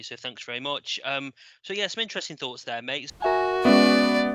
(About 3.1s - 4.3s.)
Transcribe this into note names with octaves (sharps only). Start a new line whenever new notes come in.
F#4 A#4 E5 G#5
G#3 B3 C#4 D5 E5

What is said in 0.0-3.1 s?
So thanks very much. Um, so yeah, some interesting thoughts there, mate.